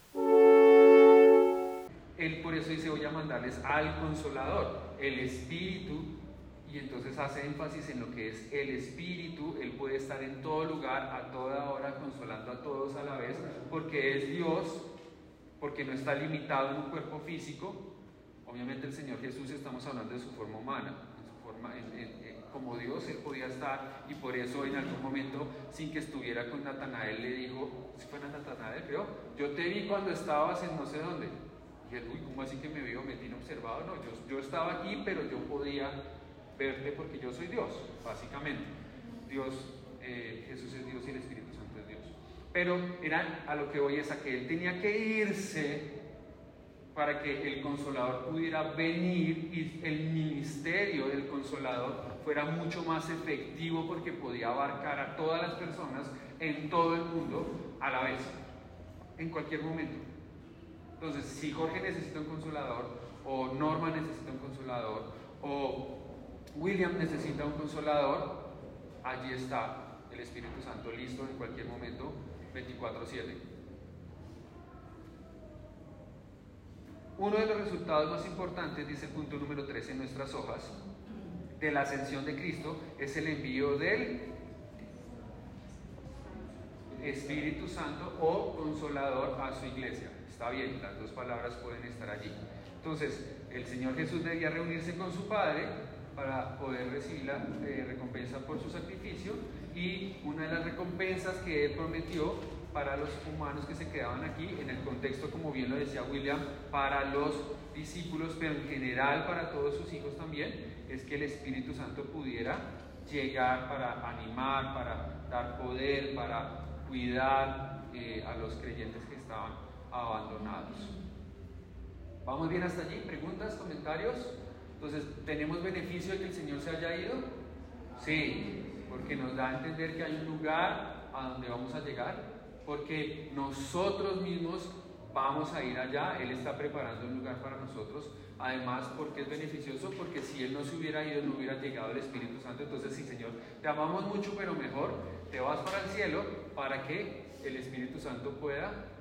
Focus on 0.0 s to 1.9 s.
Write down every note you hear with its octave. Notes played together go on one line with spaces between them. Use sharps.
C#4 F#4 A4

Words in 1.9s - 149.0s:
Él por eso dice, voy a mandarles al consolador, el Espíritu, y entonces hace énfasis en lo que es el Espíritu, Él puede estar en todo lugar, a toda hora, consolando a todos a la vez, porque es Dios, porque no está limitado en un cuerpo físico. Obviamente el Señor Jesús, estamos hablando de su forma humana, en su forma, como Dios, Él podía estar y por eso en algún momento, sin que estuviera con Natanael, le dijo, si fue Natanael, creo, yo te vi cuando estabas en no sé dónde. Y él, uy, ¿cómo así que me vio? ¿Me tiene observado? No, yo, yo estaba aquí, pero yo podía verte porque yo soy Dios, básicamente. Dios, eh, Jesús es Dios y el Espíritu Santo es Dios. Pero era a lo que hoy es a que él tenía que irse para que el consolador pudiera venir y el ministerio del consolador fuera mucho más efectivo porque podía abarcar a todas las personas en todo el mundo a la vez, en cualquier momento. Entonces, si Jorge necesita un consolador, o Norma necesita un consolador, o William necesita un consolador, allí está el Espíritu Santo listo en cualquier momento, 24/7. Uno de los resultados más importantes, dice el punto número 3 en nuestras hojas, de la ascensión de Cristo es el envío del Espíritu Santo o consolador a su iglesia. Está bien, las dos palabras pueden estar allí. Entonces, el Señor Jesús debía reunirse con su Padre para poder recibir la eh, recompensa por su sacrificio y una de las recompensas que Él prometió para los humanos que se quedaban aquí, en el contexto, como bien lo decía William, para los discípulos, pero en general para todos sus hijos también, es que el Espíritu Santo pudiera llegar para animar, para dar poder, para cuidar eh, a los creyentes que estaban abandonados. ¿Vamos bien hasta allí? ¿Preguntas, comentarios? Entonces, ¿tenemos beneficio de que el Señor se haya ido? Sí, porque nos da a entender que hay un lugar a donde vamos a llegar, porque nosotros mismos vamos a ir allá, Él está preparando un lugar para nosotros, además porque es beneficioso, porque si Él no se hubiera ido, no hubiera llegado el Espíritu Santo, entonces sí, Señor, te amamos mucho, pero mejor te vas para el cielo para que el Espíritu Santo pueda